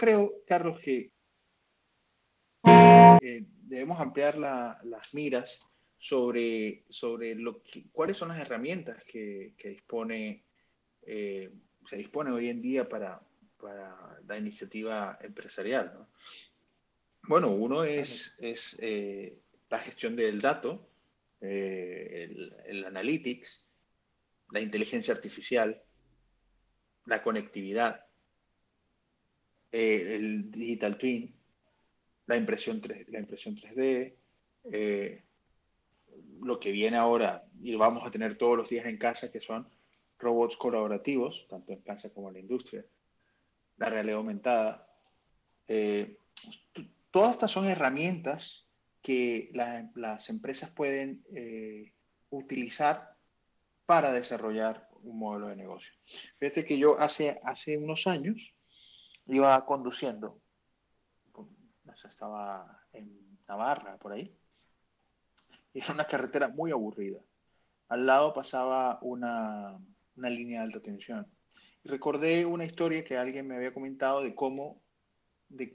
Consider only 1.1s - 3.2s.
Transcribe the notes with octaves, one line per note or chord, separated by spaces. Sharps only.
F3 A#3 F4 G#4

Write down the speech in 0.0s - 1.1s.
creo, Carlos, que